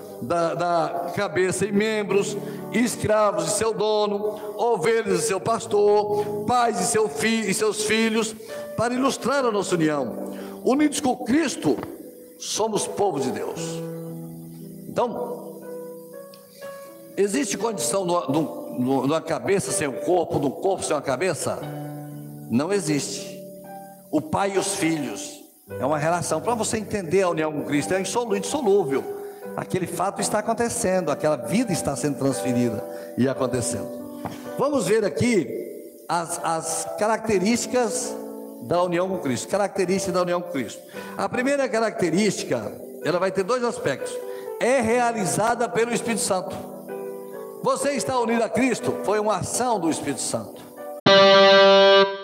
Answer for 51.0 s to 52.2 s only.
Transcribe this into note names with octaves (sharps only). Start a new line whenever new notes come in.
G4 D5